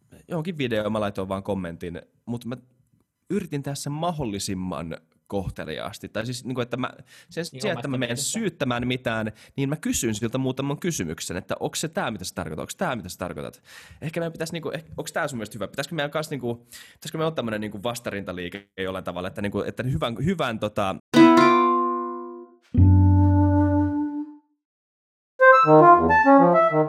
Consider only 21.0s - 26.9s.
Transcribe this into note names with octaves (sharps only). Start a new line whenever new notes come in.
B3 E4
F4 D6
F#2 B3 D4
C5
E6
D#3
F4
E2
A5
C#4
F3
E5
D#3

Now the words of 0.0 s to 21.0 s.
johonkin videoon, mä laitoin vaan kommentin, mutta mä yritin tässä mahdollisimman kohteliaasti. Tai siis, niin kuin, että mä, sen niin sijaan, että mä menen syyttämään mitään, niin mä kysyn siltä muutaman kysymyksen, että onko se tämä, mitä sä tarkoitat, onko tämä, mitä sä tarkoitat. Ehkä meidän pitäisi, niin kuin, onko tämä sun mielestä hyvä, pitäisikö meidän kanssa, niin kuin, pitäisikö meidän olla tämmöinen niin vastarintaliike jollain tavalla, että, niin kuin, että hyvän, hyvän, tota,